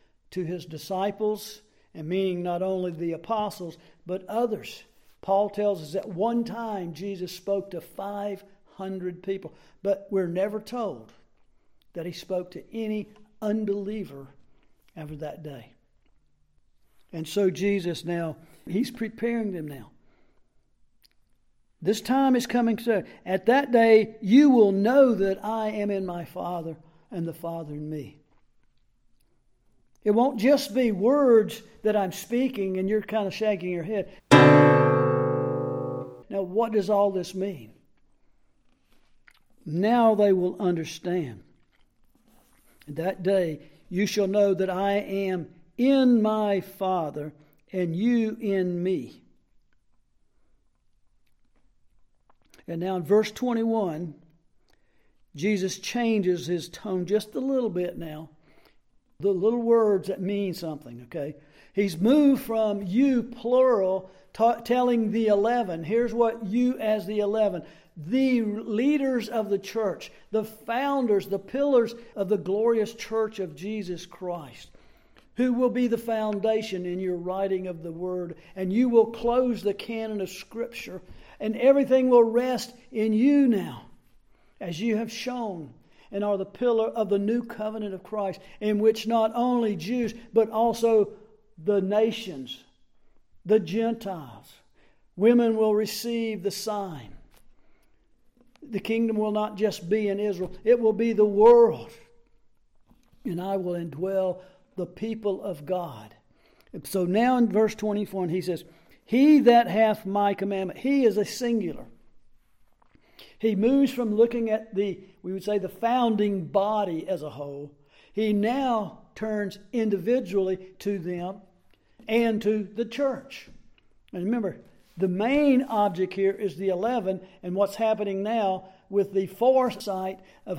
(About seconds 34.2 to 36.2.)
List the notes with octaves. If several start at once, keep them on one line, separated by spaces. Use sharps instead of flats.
B2 D3 C4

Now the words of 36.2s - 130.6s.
Now, what does all this mean? Now they will understand. That day, you shall know that I am in my Father and you in me. And now in verse 21, Jesus changes his tone just a little bit now. The little words that mean something, okay? He's moved from you, plural, t- telling the eleven. Here's what you, as the eleven, the leaders of the church, the founders, the pillars of the glorious church of Jesus Christ who will be the foundation in your writing of the word, and you will close the canon of Scripture, and everything will rest in you now, as you have shown. And are the pillar of the new covenant of Christ, in which not only Jews, but also the nations, the Gentiles, women will receive the sign. The kingdom will not just be in Israel, it will be the world. And I will indwell the people of God. So now in verse 24, he says, He that hath my commandment, he is a singular. He moves from looking at the, we would say, the founding body as a whole. He now turns individually to them and to the church. And remember, the main object here is the 11 and what's happening now with the foresight of